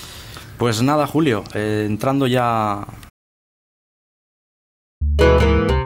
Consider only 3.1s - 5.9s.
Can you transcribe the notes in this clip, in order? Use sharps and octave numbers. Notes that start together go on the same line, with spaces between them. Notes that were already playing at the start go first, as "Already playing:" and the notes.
D2
B2 E3 G#3
G#2 E3 A#3
C#2 C3